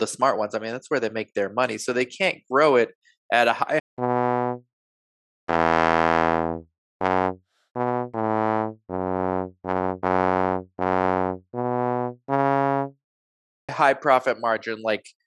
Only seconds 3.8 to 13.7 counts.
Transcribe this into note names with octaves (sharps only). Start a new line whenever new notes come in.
B2
E2
F#2
B2
A2
F#2
F#2
F#2
F#2
B2
C#3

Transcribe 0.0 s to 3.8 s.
the smart ones. I mean, that's where they make their money. So they can't grow it at a high